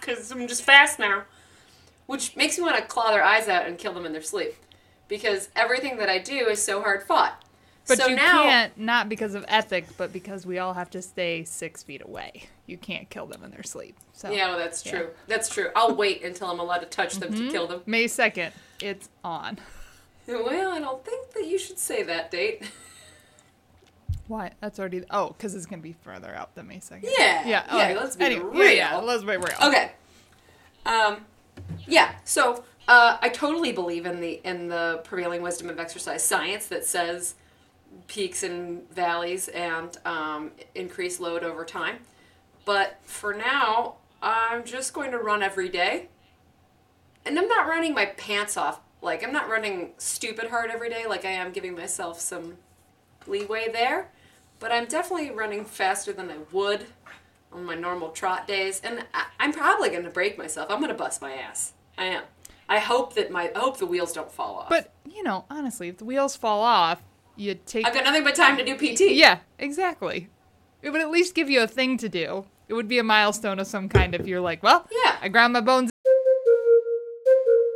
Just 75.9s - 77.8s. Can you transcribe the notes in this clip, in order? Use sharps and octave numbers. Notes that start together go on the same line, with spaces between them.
C5
C5
A#4
C5
A#4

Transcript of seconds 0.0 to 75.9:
because I'm just fast now. Which makes me want to claw their eyes out and kill them in their sleep. Because everything that I do is so hard fought. But so you now, can't not because of ethics, but because we all have to stay six feet away. You can't kill them in their sleep. So Yeah, well, that's Yeah. true. That's true. I'll wait until I'm allowed to touch them to kill them. May second, it's on. Well, I don't think that you should say that date. Why? That's already. Oh, because it's gonna be further out than May second. Yeah, Yeah. yeah, okay. let's be Anyway, real. Yeah, yeah, let's be real. Okay. Um, yeah. So uh, I totally believe in the in the prevailing wisdom of exercise science that says peaks and valleys and um, increase load over time. But for now, I'm just going to run every day, and I'm not running my pants off Like I'm not running stupid hard every day like I am giving myself some leeway there, but I'm definitely running faster than I would on my normal trot days and I, I'm probably going to break myself. I'm going to bust my ass. I am. I hope that my I hope the wheels don't fall off. But you know, honestly, if the wheels fall off, you take. I've got nothing but time to do PT. Yeah, exactly. It would at least give you a thing to do. It would be a milestone of some kind if you're like, well, Yeah. I ground my bones